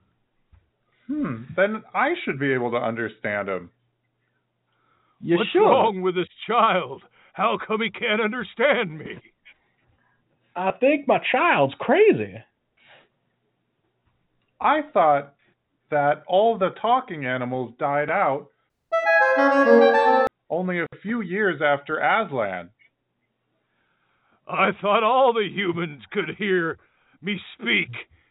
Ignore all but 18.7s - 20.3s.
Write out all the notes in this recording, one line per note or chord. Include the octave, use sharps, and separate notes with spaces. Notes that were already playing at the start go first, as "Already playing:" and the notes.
E5
G#5
C5
C#4
C#5
A#3
G5
A5
C4